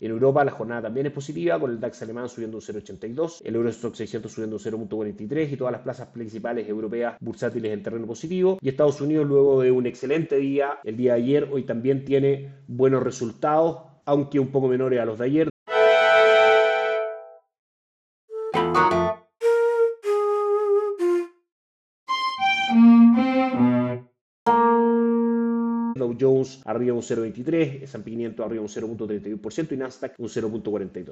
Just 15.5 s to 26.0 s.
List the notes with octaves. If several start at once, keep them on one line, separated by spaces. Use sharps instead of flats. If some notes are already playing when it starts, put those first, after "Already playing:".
A4 B4 E5 F#5 G5
A4
E2 F4 A4 F#5 B5
G#2 F#3 F#4 A#4 C#6 D#6
F2 A3
A#4
G#4
F4
C6
G5
A#3
C4
B2
A#3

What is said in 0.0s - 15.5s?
En Europa, la jornada también es positiva, con el DAX alemán subiendo un 0.82%, el Eurostock 600 subiendo un 0.43% y todas las plazas principales europeas bursátiles en terreno positivo. Y Estados Unidos, luego de un excelente día, el día de ayer, hoy también tiene buenos resultados aunque un poco menores a los de ayer.